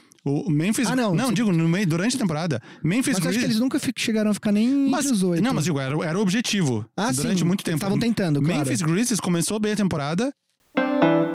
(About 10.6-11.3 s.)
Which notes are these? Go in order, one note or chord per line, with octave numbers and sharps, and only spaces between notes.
C4 D4
E3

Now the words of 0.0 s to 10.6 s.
O Memphis. Ah, não. Não, digo, no meio, durante a temporada. Memphis Mas acho que eles nunca chegaram a ficar nem Mas, entre os oito. não, mas digo, era, era o objetivo. Ah, durante sim. muito tempo. Estavam tentando, claro. Memphis Grizzlies começou bem a temporada.